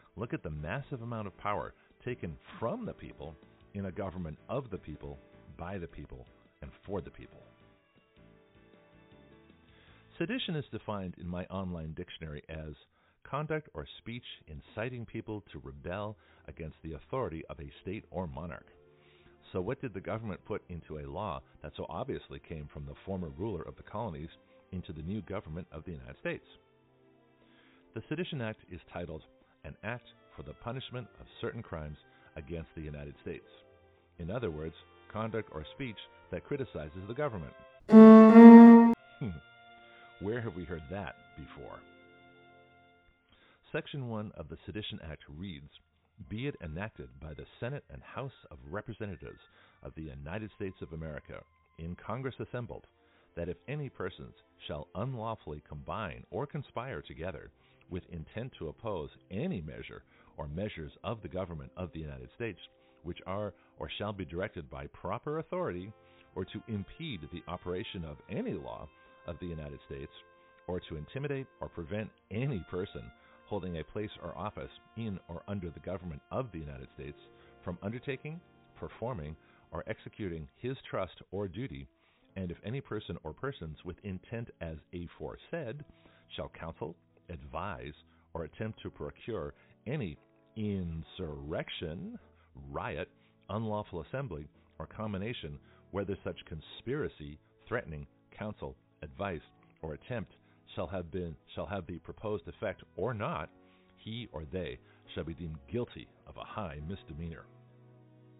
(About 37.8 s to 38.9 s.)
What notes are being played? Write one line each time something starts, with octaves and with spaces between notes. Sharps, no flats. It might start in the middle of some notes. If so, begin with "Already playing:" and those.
A3
A#3